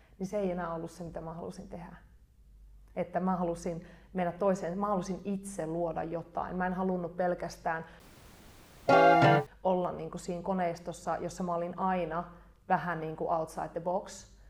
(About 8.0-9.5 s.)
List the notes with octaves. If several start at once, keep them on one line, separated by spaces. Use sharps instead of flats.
E3 C#4 G4 F5
D3 G3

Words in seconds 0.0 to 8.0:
niin se ei enää ollut se, mitä mä halusin tehdä. Että mä halusin mennä toiseen, mä halusin itse luoda jotain. Mä en halunnut pelkästään